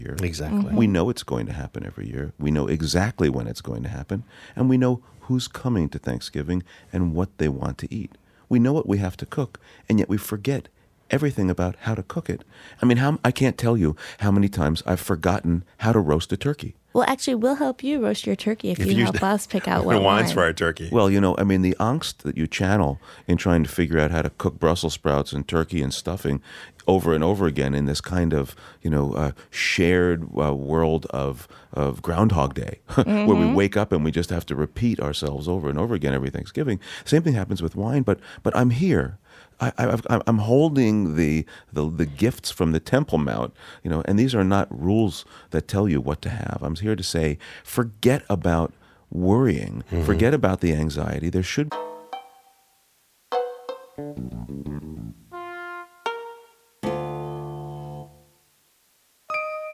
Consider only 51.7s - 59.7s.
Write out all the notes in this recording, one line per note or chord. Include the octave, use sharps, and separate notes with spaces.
E3 A3 D#4
G5
B4 C5 F#5
C5
D3
B1
A#1
C#2
D2
D#2
A1
F4
A#4
D2 F4
D#5 D#6 D7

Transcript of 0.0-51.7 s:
year. Exactly. We know it's going to happen every year. We know exactly when it's going to happen, and we know who's coming to Thanksgiving and what they want to eat. We know what we have to cook, and yet we forget everything about how to cook it. I mean, how I can't tell you how many times I've forgotten how to roast a turkey. Well, actually, we'll help you roast your turkey if, you, you- help us pick out The what wines wine. for our turkey. Well, you know, I mean, the angst that you channel in trying to figure out how to cook Brussels sprouts and turkey and stuffing over and over again in this kind of, you know, uh, shared uh, world of, of Groundhog Day, where we wake up and we just have to repeat ourselves over and over again every Thanksgiving. Same thing happens with wine, but but I'm here. I, I'm holding the, the the gifts from the Temple Mount, you know, and these are not rules that tell you what to have. I'm here to say, forget about worrying. Mm-hmm. Forget about the anxiety. There should